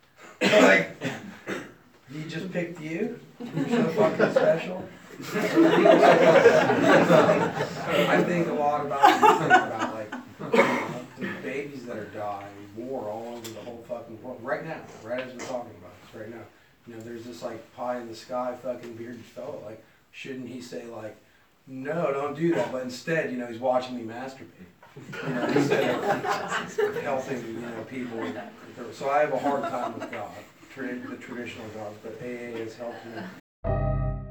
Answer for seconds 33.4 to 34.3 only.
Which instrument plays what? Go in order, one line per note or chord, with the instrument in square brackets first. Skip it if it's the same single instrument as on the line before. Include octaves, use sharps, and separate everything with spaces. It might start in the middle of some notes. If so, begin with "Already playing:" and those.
[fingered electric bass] G1 G2 C3 [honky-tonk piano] G4 D#5 E5